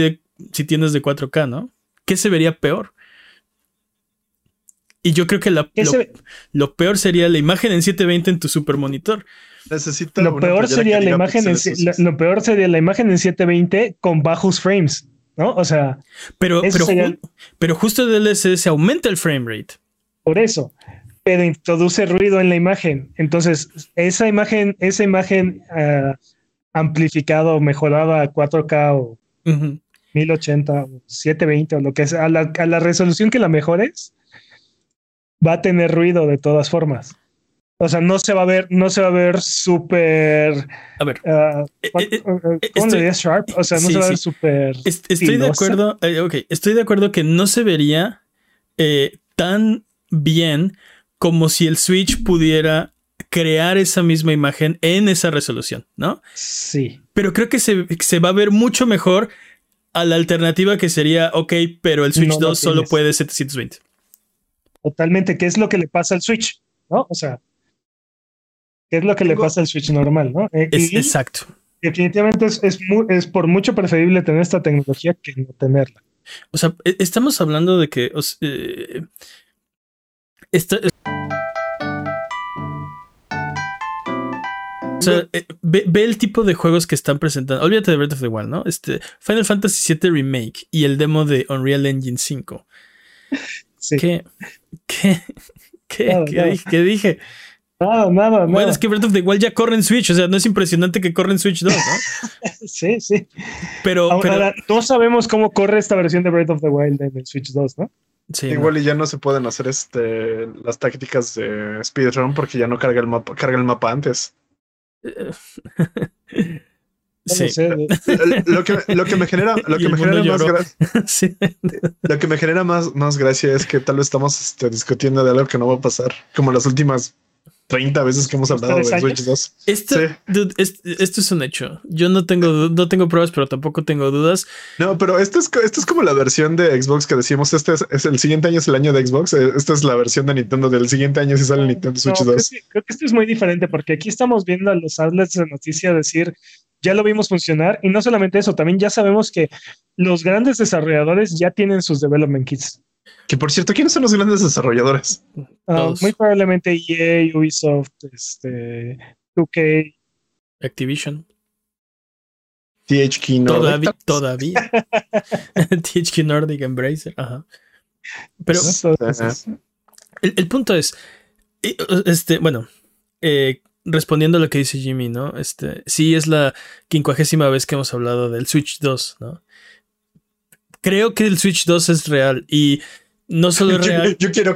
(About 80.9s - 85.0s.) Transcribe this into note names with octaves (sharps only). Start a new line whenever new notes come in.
G2 D3 A3 D4 G5 B5
E5 G5
E5 G5
G2 D3 A3 D4 D5 F#5
E5 G5
B5 D6
G1 F#2 D3 A3
G1 F#2 D3 A3 F#5 A5
G5 B5
A5 C6
B2 F#3 C4 E4 B5 D6
A5
G5 B5
B2 F#3 C4 E4